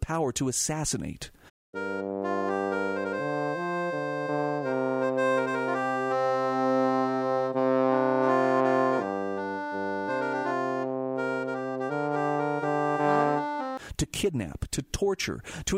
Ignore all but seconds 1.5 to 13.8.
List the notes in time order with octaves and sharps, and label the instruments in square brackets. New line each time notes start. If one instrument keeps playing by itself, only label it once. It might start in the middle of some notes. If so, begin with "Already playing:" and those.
[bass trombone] G2 [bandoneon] A#4
[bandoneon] F4
G4
A#4
C5
A#4
C5
[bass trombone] D3
F3
D3
D3
[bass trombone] C3 [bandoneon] A#4
[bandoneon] C5
C5
A#4
C5
A#4
F4
G4
C4
[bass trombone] C3 [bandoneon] C4
[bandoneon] D4
G4
F4
F4
A#4
[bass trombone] G2 [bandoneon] G4
[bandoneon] D4
[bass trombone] G2
[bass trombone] C3 [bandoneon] C5
[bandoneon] A#4
G4
[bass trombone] C3 [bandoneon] F4
[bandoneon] A#4
A#4
G4
G4
[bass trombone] D3 [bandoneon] A#4
[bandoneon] G4
A#4
[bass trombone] D3 [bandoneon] G4
[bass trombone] D3
[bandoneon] G3
A#3
C4
D4
C4